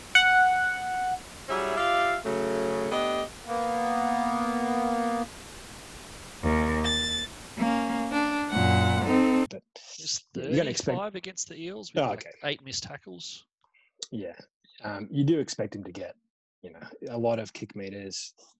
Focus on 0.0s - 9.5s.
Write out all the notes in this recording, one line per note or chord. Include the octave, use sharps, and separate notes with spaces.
F#5
F#3 G3 C#4 E4 G#4 E5
F4 G4 D5 E5 F5
C#3 F#3 A3
A3 B3 D4 G4 D#5
A#3 B3
D#2
A6
A#3 C#4
D4
F#2 A#2 F#5
C4 D#4 A4